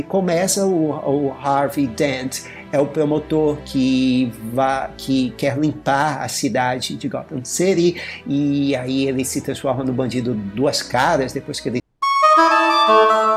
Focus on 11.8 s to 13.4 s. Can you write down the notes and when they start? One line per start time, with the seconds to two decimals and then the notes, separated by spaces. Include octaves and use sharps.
12.03 C#6
12.23 D#5
12.37 E4
12.51 A5
12.70 D6
12.88 A3
13.09 E5